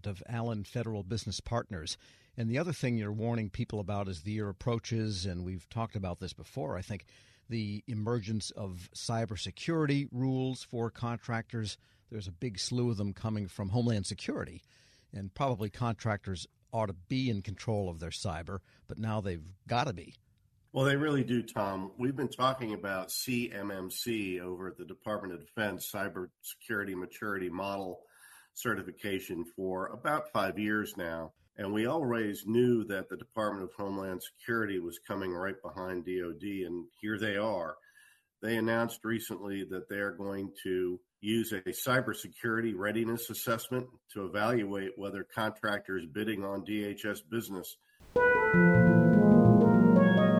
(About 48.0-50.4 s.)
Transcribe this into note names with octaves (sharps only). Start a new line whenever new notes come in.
B4
A4
F3
A#2
E3
G#3
A#3
A#2
A#4
F#3
C#5
D#5